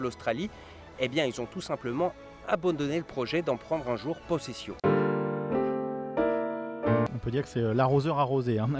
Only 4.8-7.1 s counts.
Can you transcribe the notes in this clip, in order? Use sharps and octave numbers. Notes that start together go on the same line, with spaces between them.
D3 G3 A#3 F4 A4
A3 C4 G4
A#3 E4 A#4 D5
A#2 A3 D4 A4 D5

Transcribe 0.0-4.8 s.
l'Australie, eh bien, ils ont tout simplement abandonné le projet d'en prendre un jour possession.